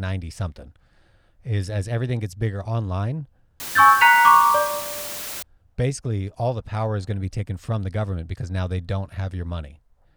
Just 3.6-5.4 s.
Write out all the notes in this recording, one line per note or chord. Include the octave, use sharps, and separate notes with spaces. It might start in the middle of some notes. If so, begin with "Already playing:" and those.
G#5 C#6 E6 G6 A6
A#5 F#6 B6 C#7 F7
A#5 C#6 D6
D5